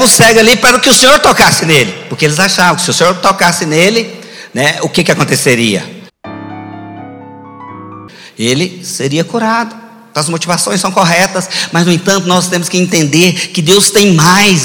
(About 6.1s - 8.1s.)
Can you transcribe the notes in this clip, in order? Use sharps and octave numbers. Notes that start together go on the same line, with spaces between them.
G#2 F3 A3 C#4 D5
F#5
F5
C#3 G#3 B3 F#5
A5
C#6
B5
G#2 F#3 B3 C#6
D6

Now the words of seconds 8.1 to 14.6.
Ele seria curado. As motivações são corretas, mas no entanto nós temos que entender que Deus tem mais.